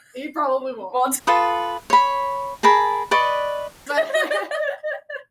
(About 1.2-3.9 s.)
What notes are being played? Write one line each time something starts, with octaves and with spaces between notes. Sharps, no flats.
F4 A4 B4 D#6
C#5 B5
G#4 A#4 A5 B5
B4 D5 D#5 C#6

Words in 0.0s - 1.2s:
he probably won't. Won't.